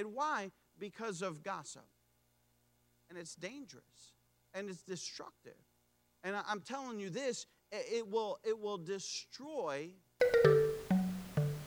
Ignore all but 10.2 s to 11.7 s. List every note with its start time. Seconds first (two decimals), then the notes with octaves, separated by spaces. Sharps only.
10.21 B4
10.34 A#4
10.44 D3 G4 A4
10.91 F#3
11.37 D3